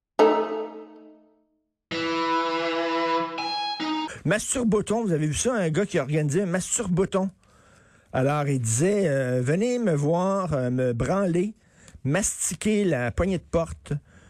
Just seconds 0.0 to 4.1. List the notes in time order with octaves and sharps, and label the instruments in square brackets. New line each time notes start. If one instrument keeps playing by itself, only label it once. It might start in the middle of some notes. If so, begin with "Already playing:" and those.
[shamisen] A3 D#4
[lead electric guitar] E3
G#5
D#4